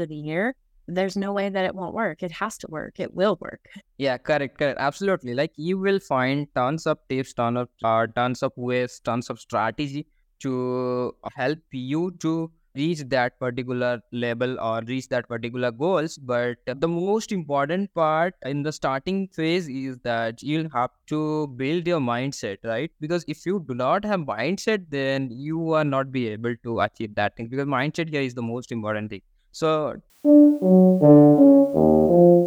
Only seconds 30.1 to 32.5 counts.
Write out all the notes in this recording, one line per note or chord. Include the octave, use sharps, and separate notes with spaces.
D4
F#3
D3
C#4
D#2
F3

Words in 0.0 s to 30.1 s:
of the year, there's no way that it won't work. It has to work. It will work. Yeah, correct, correct. Absolutely. Like you will find tons of tips, tons of uh, tons of ways, tons of strategy to help you to reach that particular level or reach that particular goals but the most important part in the starting phase is that you'll have to build your mindset right? Because if you do not have mindset then you will not be able to achieve that thing because mindset here is the most important thing. So